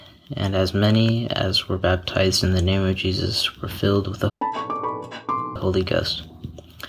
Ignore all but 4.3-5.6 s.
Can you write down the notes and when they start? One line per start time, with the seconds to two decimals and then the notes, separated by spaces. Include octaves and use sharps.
4.41 A5 B5
4.56 C#6
4.70 D6
4.83 B5 C#6
5.29 C6 D6